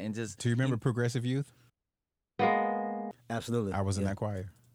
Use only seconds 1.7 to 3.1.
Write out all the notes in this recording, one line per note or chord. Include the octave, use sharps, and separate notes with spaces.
G#3 A#3 B3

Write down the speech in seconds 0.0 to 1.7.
and just Do you remember Progressive Youth?